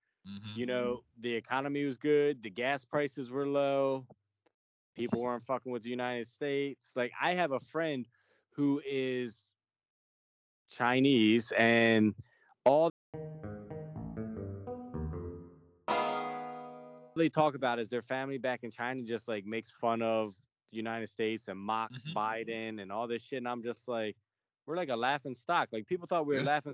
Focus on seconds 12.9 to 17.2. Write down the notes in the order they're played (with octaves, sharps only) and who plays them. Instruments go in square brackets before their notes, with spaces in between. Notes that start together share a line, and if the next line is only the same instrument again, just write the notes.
[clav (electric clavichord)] D#3
G#2
D#3
A1
A2
G2
B3
D#2
F2
[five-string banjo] D#3 B3 G#4 F5